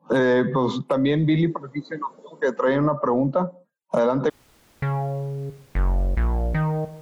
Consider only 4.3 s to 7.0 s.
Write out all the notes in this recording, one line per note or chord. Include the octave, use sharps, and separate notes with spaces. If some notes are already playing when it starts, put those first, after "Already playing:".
C#3
F#1
A#1
D#3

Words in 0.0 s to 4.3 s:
Eh, pues también Billy por aquí se que trae una pregunta. Adelante,